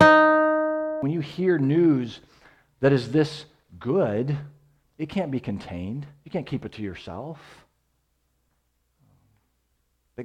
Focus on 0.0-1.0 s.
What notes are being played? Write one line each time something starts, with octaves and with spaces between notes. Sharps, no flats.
D#4